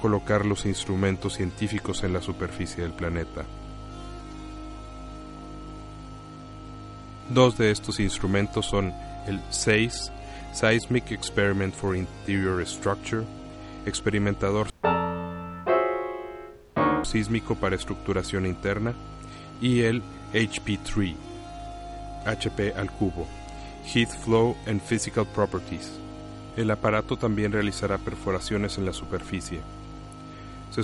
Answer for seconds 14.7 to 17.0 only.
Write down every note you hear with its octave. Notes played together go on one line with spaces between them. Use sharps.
F2 A4 D5 A5 A#5
F4 F#4 G#4 C5 C#5 E5
D2 D#3 A#3 C#5 D5 C#6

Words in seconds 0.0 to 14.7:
colocar los instrumentos científicos en la superficie del planeta. Dos de estos instrumentos son el SEIS, Seismic Experiment for Interior Structure, experimentador